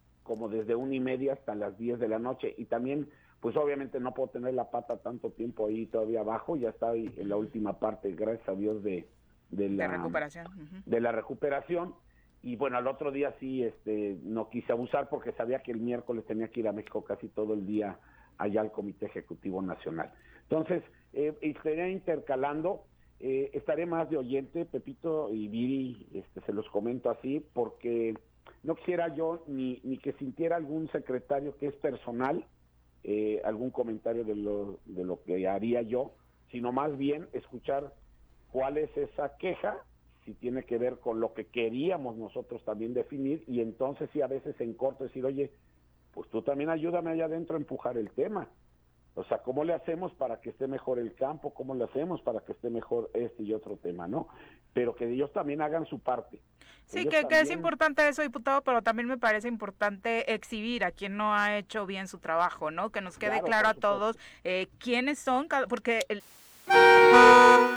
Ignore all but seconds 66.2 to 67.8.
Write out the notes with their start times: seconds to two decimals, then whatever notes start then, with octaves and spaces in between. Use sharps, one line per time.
66.70 F#4 A#4 G5
67.12 B3 B4